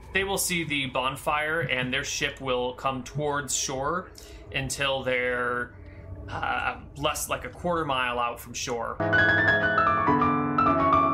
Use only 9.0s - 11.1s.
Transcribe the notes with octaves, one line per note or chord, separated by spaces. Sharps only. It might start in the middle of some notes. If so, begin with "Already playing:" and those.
Already playing: G#2 E3
F#6
G#6
G#6
A6
G#2 E3 G#6
F#6
E6
D6
C#6
E2 D3 B5
D6
E6
F#2 E3 D6
C#6
D6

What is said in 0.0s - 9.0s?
They will see the bonfire, and their ship will come towards shore until they're uh, less like a quarter mile out from shore.